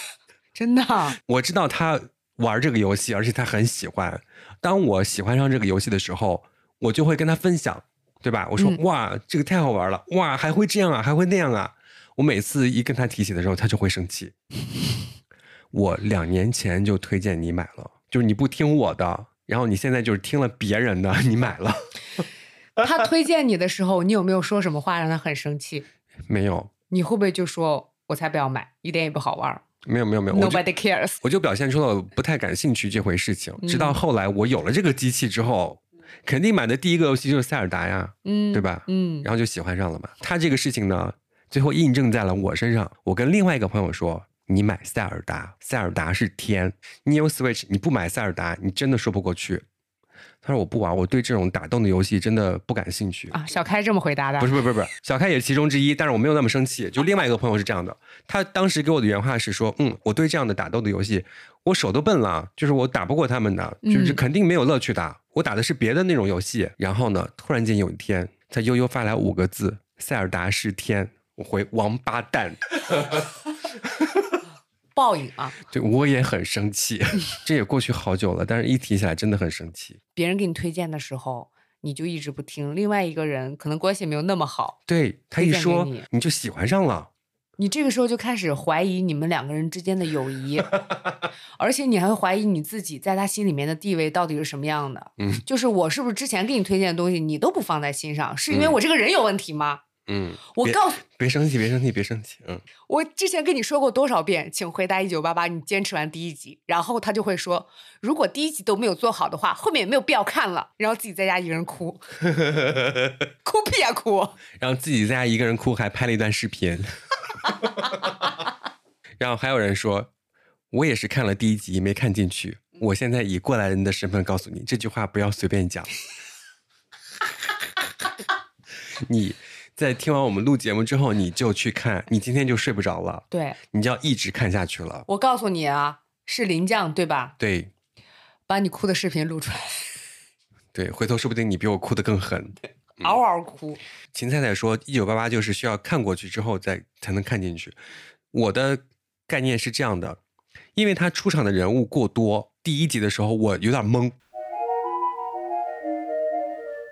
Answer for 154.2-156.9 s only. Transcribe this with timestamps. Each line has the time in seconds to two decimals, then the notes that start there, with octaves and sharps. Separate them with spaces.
154.33 F4 D#5 F#5
154.50 F5 G#5
154.58 A#4
154.66 F#5 A#5
154.83 F4 G#5 B5
154.99 G#5 B5
155.08 A#4
155.16 F#5 A#5
155.32 F4 D#5 F#5
155.49 F5 G#5
155.57 A#4
155.65 D#5 F#5
155.82 D#4 D5 F5
156.07 A#4 D#5
156.31 D#4 D5 F5
156.47 D#5
156.55 A#4
156.64 D5